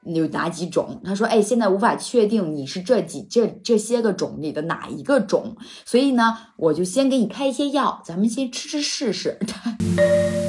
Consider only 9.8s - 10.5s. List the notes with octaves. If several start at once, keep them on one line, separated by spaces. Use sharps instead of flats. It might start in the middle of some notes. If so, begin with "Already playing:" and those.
Already playing: G2 F3 A3
D5